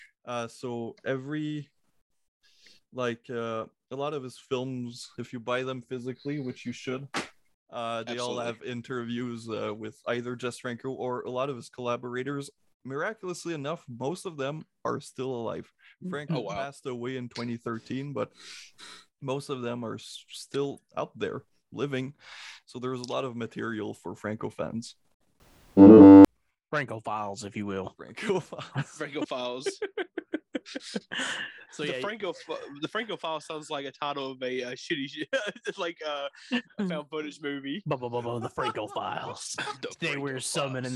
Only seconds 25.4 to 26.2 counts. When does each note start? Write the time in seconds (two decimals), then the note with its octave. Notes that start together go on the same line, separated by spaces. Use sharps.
25.77 G2
25.87 A2
25.97 G2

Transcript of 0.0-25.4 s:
Uh so every like uh a lot of his films, if you buy them physically, which you should, uh, they all have interviews uh, with either Jess Franco or a lot of his collaborators. Miraculously enough, most of them are still alive. Franco Oh, wow. passed away in 2013, but most of them are still out there living. So there's a lot of material for Franco fans.